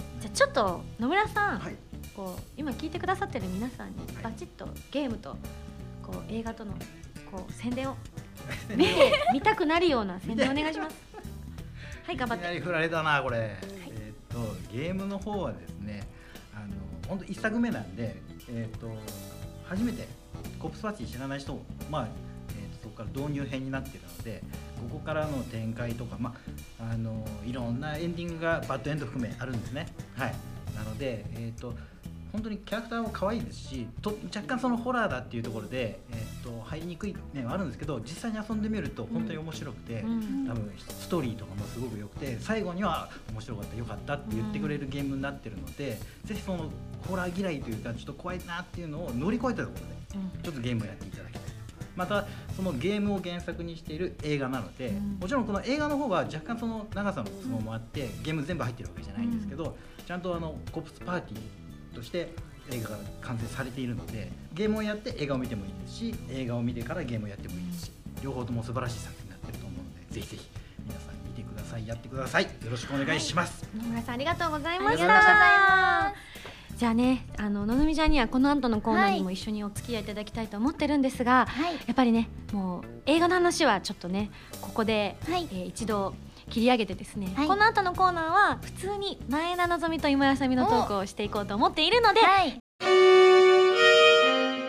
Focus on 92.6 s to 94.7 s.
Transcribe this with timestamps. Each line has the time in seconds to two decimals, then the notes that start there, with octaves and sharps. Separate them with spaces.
92.81 F#4 D5
93.74 A#4 D#5
94.25 C4